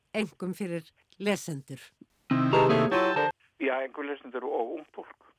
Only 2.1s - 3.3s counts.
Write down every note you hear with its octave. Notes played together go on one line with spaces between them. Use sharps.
C3 D#3 C4 E4
G#3 G4 B4 A5 A#5
A3 A#3 G#4 C#5
F#3 E4 F4 G5 A5 E6
D3 A#4 C5 A5